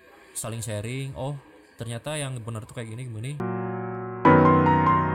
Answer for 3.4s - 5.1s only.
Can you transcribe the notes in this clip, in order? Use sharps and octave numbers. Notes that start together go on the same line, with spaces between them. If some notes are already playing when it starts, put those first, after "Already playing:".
Already playing: A#2 F#3
F#2 D#3 F#3 B3 B5
C6
A#5
C6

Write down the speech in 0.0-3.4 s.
saling sharing. Oh ternyata yang benar tuh kayak gini gini.